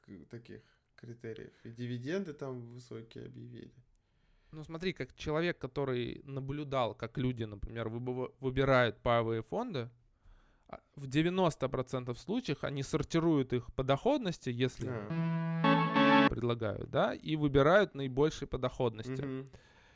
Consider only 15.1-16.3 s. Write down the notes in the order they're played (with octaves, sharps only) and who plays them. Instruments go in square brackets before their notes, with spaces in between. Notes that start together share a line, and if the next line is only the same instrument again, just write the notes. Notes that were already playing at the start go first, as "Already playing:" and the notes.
Already playing: [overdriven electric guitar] E3
[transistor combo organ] A3 C#4
[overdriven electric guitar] D3 [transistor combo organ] A3 C#4